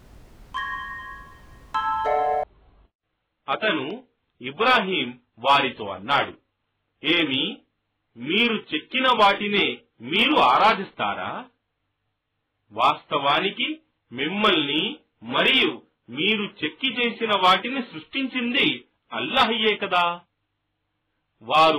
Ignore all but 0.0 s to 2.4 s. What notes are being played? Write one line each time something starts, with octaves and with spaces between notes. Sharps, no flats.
C6 C#6 G#6 A#6
A5 C6 E6 G#6
A4 A#4 D5 D#5 F5 F#5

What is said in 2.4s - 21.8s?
అతను ఇబ్రాహీం వారితో అన్నాడు ఏమి మీరు చెక్కిన వాటినే మీరు ఆరాధిస్తారా? వాస్తవానికి మిమ్మల్ని మరియు మీరు చెక్కి చేసిన వాటిని సృష్టించింది అల్లహయ్యే కదా? వారు